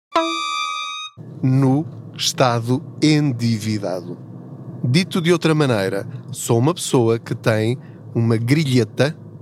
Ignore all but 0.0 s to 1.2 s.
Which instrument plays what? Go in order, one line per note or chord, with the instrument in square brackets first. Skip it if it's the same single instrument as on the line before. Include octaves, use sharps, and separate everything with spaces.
[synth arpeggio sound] E4 [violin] D6 [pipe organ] D#6